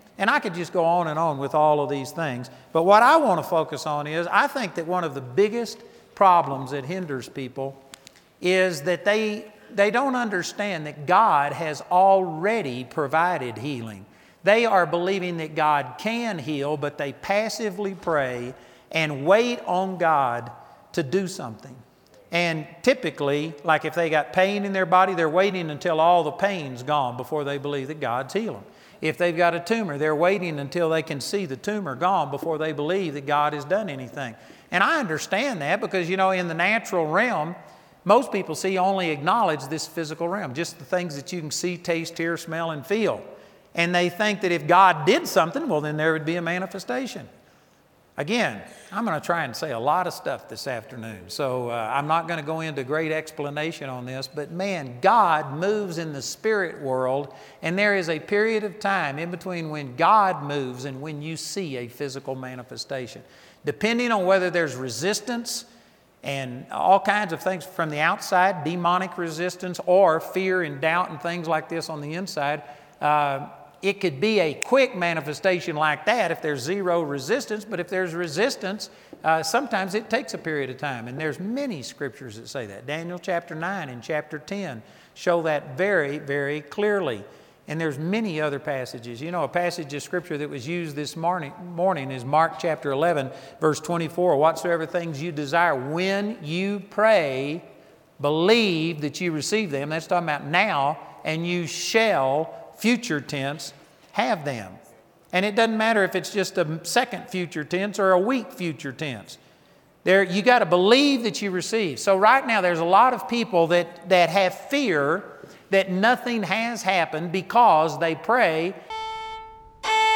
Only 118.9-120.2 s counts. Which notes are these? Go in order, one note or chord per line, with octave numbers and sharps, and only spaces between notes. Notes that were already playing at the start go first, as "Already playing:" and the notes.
Already playing: A4
A4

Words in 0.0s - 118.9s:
And I could just go on and on with all of these things. But what I want to focus on is I think that one of the biggest problems that hinders people is that they, they don't understand that God has already provided healing. They are believing that God can heal, but they passively pray and wait on God to do something. And typically, like if they got pain in their body, they're waiting until all the pain's gone before they believe that God's healing. If they've got a tumor, they're waiting until they can see the tumor gone before they believe that God has done anything. And I understand that because, you know, in the natural realm, most people see only acknowledge this physical realm, just the things that you can see, taste, hear, smell, and feel. And they think that if God did something, well, then there would be a manifestation. Again, I'm going to try and say a lot of stuff this afternoon, so uh, I'm not going to go into great explanation on this, but man, God moves in the spirit world, and there is a period of time in between when God moves and when you see a physical manifestation. Depending on whether there's resistance and all kinds of things from the outside, demonic resistance, or fear and doubt and things like this on the inside. Uh, it could be a quick manifestation like that if there's zero resistance, but if there's resistance, uh, sometimes it takes a period of time. And there's many scriptures that say that. Daniel chapter 9 and chapter 10 show that very, very clearly. And there's many other passages. You know, a passage of scripture that was used this morning, morning is Mark chapter 11, verse 24. Whatsoever things you desire, when you pray, believe that you receive them. That's talking about now, and you shall future tense, have them. And it doesn't matter if it's just a second future tense or a weak future tense. There, you got to believe that you receive. So right now, there's a lot of people that, that have fear that nothing has happened because they pray